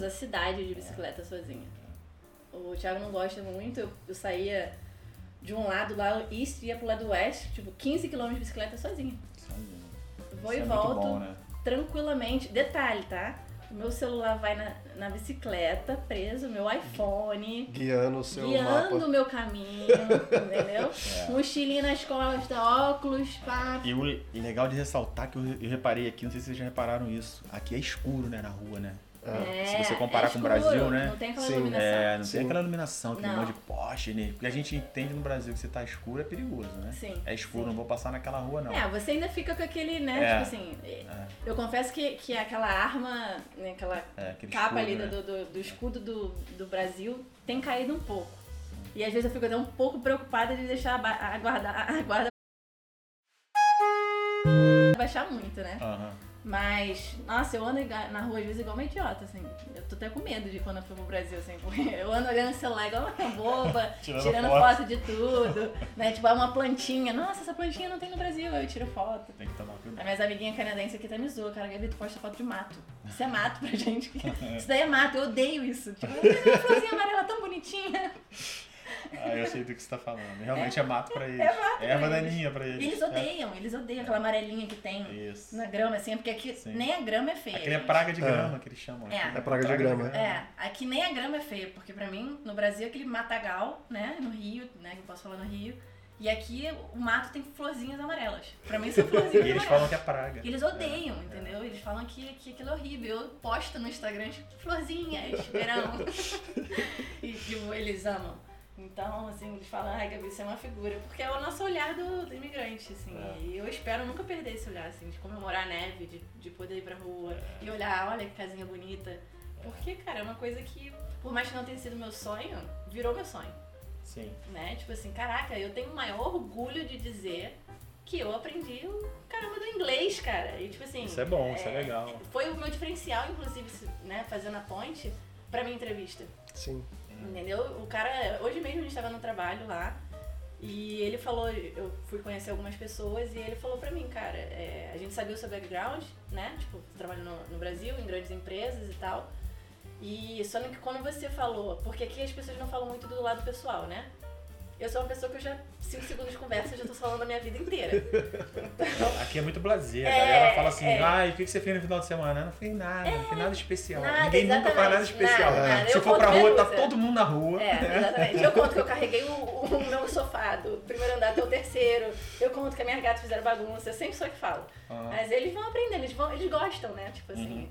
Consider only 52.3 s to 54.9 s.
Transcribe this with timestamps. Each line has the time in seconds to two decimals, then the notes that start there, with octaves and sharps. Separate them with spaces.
53.55 G#5
53.80 G#4
54.45 D#3 C5